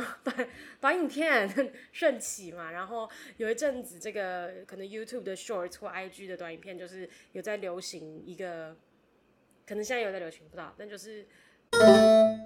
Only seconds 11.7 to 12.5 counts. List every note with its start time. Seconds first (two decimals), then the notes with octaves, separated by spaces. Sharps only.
11.73 A#4
11.80 A3
11.87 G3
11.94 A3